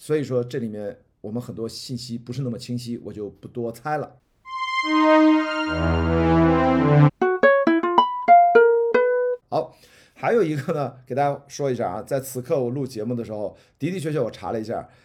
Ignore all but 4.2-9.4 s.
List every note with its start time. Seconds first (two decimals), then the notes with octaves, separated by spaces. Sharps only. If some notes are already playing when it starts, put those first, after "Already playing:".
4.45 C6
4.83 D#4
5.32 F6
5.66 E2
5.99 E3
6.40 C4
6.75 D3
7.21 F#4
7.43 C#5
7.67 E4
7.83 F4
7.98 B5
8.28 F5
8.55 A#4
8.94 B4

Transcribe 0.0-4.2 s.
所以说这里面我们很多信息不是那么清晰，我就不多猜了。